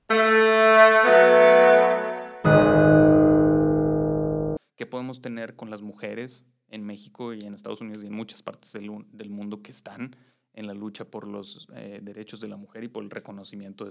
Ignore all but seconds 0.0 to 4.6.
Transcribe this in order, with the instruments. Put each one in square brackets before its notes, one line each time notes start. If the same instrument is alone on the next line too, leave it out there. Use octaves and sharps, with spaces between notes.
[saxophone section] A3
F#3 A3 B3
[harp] D#1 G#1 D#6 F#6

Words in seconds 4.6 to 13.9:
que podemos tener con las mujeres en México y en Estados Unidos y en muchas partes del, del mundo que están en la lucha por los eh, derechos de la mujer y por el reconocimiento de